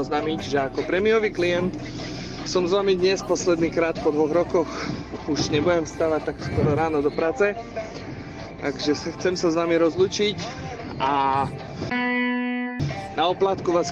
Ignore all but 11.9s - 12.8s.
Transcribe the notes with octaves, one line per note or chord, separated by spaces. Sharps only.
B3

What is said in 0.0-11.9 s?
oznámiť, že ako prémiový klient som s vami dnes posledný krát po dvoch rokoch. Už nebudem vstávať tak skoro ráno do práce. Takže chcem sa s vami rozlučiť a